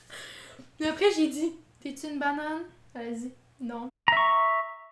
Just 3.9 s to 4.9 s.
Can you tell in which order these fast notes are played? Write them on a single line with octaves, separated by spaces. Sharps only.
A#5 E5 C#6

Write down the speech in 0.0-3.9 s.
Mais après, j'ai dit, t'es-tu une banane? Elle a dit, non.